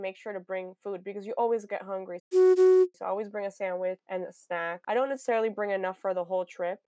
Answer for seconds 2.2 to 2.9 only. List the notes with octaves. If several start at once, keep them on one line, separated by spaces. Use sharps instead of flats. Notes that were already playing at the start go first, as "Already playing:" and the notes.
F#4
F#4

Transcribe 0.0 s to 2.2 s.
make sure to bring food because you always get hungry.